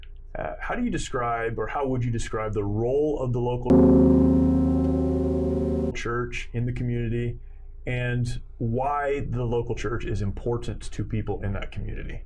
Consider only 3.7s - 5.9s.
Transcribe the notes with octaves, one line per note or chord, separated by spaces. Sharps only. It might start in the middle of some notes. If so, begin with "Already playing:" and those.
Already playing: D#2 C#3 F#3 C4 F#4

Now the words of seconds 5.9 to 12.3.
church in the community and why the local church is important to people in that community?